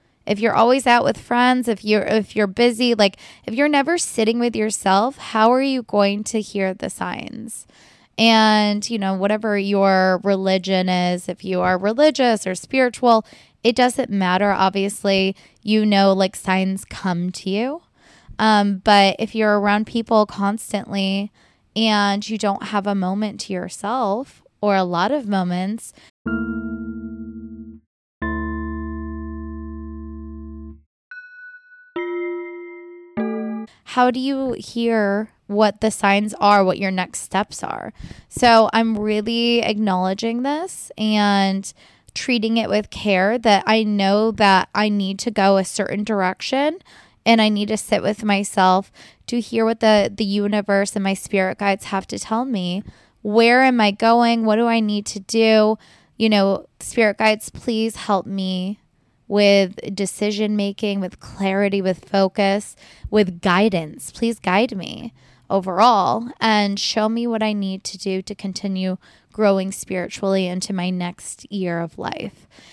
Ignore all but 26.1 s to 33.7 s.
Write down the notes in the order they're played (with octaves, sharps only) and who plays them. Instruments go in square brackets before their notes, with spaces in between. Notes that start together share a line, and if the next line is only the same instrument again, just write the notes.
[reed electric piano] D#2 A3 A#3 E4 F6
[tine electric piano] D2 A3 E4 C6 A6
[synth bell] F#6
F4 C7
A3 A4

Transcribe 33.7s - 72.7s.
how do you hear what the signs are, what your next steps are. So I'm really acknowledging this and treating it with care that I know that I need to go a certain direction and I need to sit with myself to hear what the the universe and my spirit guides have to tell me. Where am I going? What do I need to do? You know, spirit guides, please help me with decision making, with clarity, with focus, with guidance. Please guide me overall and show me what I need to do to continue growing spiritually into my next year of life.